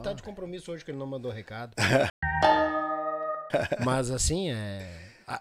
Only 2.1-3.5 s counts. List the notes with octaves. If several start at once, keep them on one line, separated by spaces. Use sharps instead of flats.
D#2 G5 A#5
D#3 D#5 A5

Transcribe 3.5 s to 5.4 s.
Mas assim, é.